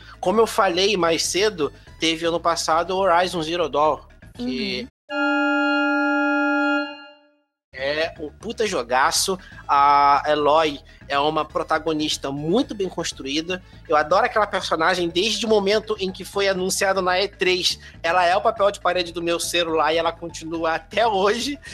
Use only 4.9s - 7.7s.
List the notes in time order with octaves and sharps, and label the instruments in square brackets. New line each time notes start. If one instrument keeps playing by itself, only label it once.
[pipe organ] D4 G#5 F6